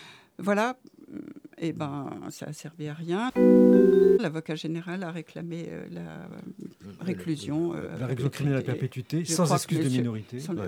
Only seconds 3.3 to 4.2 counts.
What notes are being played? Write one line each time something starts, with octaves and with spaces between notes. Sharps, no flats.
G3 B3 D#4 F#4 B4
F#3 C4 F#4 G4
G4
A4